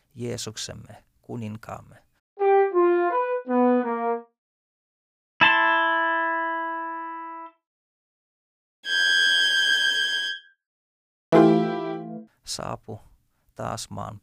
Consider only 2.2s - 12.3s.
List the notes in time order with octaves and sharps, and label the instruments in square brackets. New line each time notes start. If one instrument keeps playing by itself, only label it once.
[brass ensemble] G4
F4
B4
B3
A#3
[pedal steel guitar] E4 A5 C6
[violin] G6 G#6
[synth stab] E3 A3 F4 [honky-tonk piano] E4 G4